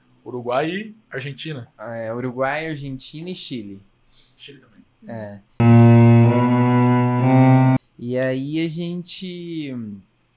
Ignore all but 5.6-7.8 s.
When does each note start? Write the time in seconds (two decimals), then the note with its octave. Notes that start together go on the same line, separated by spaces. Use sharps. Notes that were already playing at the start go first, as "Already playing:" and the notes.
Already playing: A#2
6.28 B2
7.20 C3